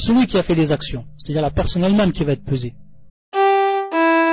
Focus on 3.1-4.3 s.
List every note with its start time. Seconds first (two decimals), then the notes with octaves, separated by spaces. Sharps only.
3.34 G4
3.92 E4